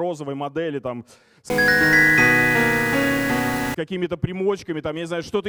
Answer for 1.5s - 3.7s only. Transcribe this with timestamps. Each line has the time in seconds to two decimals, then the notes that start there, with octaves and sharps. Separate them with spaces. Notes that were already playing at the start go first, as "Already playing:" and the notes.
Already playing: D#3 G#3 B3
1.58 G#6
1.68 F#6 A#6
1.81 D#3 A#6
1.93 G#6 B6
2.18 B2 B6 D#7
2.55 A#3
2.93 C#4
3.29 B2